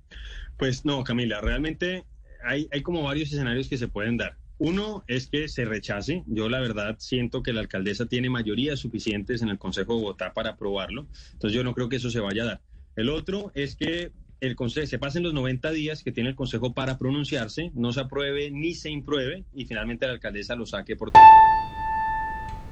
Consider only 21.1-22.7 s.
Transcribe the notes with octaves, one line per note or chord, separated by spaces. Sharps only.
A5